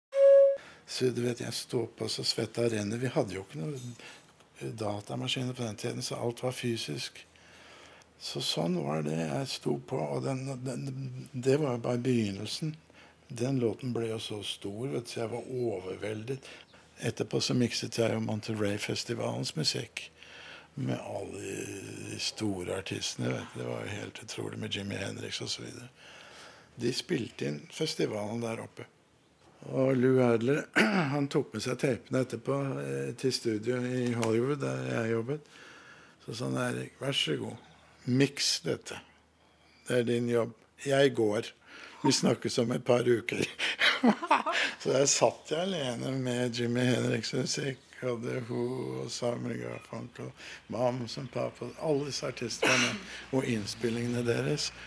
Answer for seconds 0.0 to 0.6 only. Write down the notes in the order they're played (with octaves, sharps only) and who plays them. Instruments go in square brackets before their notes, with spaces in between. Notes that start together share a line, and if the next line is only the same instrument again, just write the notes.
[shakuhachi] C#5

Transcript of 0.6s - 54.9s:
så du vet, jeg stod opp og så svetta renner. Vi hadde jo ikke noen datamaskiner på den tiden, så alt var fysisk. Så sånn var det jeg sto på. Og den, den, det var jo bare begynnelsen. Den låten ble jo så stor, vet du, så jeg var overveldet. Etterpå så mikset jeg jo Monterey-festivalens musikk med alle de store artistene. Vet du. Det var jo helt utrolig med Jimmy Henriks osv. De spilte inn festivalen der oppe. Og Lou Adler han tok med seg tapene etterpå eh, til studio i Hollywood, der jeg jobbet. Så sa han Erik, vær så god, miks dette. Det er din jobb. Jeg går. Vi snakkes om et par uker. så der satt jeg alene med Jimmy Henriks musikk og The Who og Simon Garfunkel, og Papa, alle disse artistene og innspillingene deres.